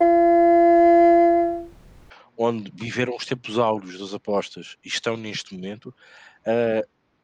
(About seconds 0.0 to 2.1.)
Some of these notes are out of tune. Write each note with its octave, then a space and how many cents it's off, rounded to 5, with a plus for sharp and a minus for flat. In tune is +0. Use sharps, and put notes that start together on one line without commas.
F4 -40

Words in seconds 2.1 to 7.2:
onde viveram os tempos áureos das apostas e estão neste momento, uh,